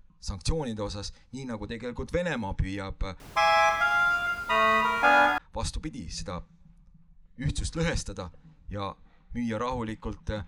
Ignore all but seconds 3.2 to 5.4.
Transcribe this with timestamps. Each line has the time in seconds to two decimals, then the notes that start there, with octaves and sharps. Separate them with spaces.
3.36 E5 G#5 C6 D6
3.80 F5
4.49 A3 A#5 B5 D#6
4.84 A#4
5.02 B3 D4 F5 G#5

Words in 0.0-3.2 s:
sanktsioonide osas, nii nagu tegelikult Venemaa püüab